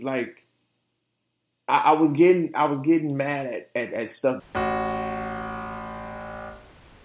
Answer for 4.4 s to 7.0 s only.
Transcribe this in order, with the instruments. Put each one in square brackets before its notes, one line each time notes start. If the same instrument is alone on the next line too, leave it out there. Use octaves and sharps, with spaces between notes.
[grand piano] A1 F#4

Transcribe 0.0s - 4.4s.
like I, I, was getting I was getting mad at, at, at stuff